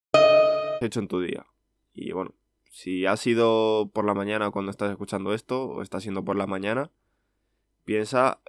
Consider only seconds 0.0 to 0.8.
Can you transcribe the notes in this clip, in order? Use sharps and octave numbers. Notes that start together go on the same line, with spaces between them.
D#5